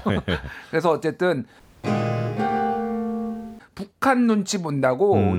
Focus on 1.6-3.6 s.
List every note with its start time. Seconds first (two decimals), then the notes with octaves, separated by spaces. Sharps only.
1.84 A#2 D3 D#3 G#3 F4 F#4
2.37 A3 A#3 G4 F#5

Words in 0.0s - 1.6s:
네. 그래서 어쨌든